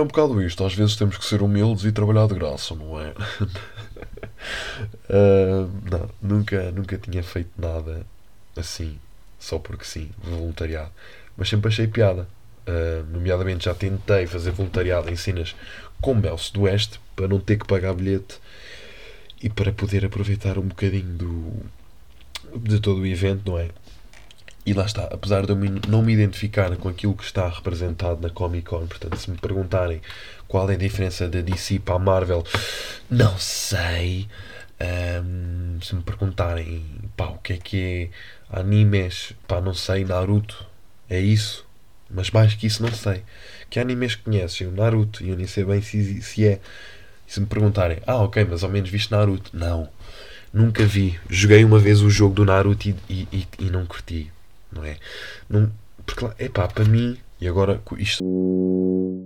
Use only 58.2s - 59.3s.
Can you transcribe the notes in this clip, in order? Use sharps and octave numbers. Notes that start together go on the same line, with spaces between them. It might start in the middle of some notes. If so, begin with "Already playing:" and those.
Already playing: F#2